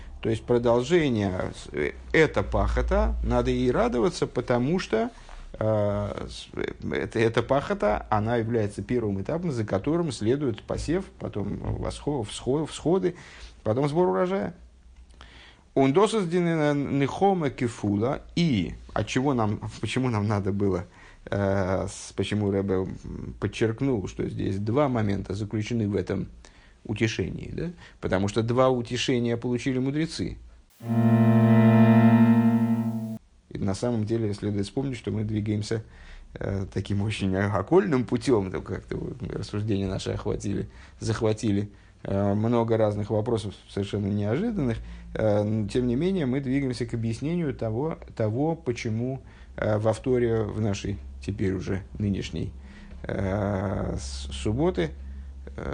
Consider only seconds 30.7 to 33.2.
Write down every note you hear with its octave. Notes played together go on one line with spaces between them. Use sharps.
A#2 A3 A#3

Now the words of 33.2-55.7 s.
И на самом деле следует вспомнить, что мы двигаемся Э, таким очень окольным путем, как-то рассуждения наши охватили, захватили э, много разных вопросов совершенно неожиданных, э, тем не менее мы двигаемся к объяснению того, того почему в авторе в нашей теперь уже нынешней субботы